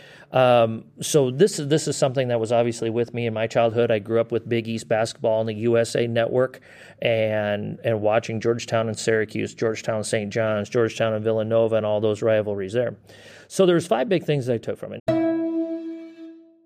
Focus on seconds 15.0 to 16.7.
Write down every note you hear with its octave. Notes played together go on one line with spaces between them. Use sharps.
E4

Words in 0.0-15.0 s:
Um, so this is this is something that was obviously with me in my childhood. I grew up with Big East basketball on the USA Network, and and watching Georgetown and Syracuse, Georgetown and St. John's, Georgetown and Villanova, and all those rivalries there. So there's five big things that I took from it.